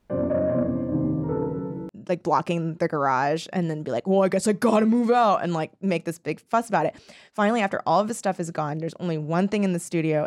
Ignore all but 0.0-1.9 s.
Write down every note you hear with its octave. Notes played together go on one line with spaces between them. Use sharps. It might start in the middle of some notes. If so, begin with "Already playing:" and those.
F#1 E2 C#3 F#3 C5 D5
D5
C#5 D#5
F1 E2 C#3 C5 D5
F1 D#2 D#3
A#4
D#2 C#3 F#3 A4 B4
E3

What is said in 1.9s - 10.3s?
like blocking the garage, and then be like, "Well, I guess I gotta move out," and like make this big fuss about it. Finally, after all of his stuff is gone, there's only one thing in the studio,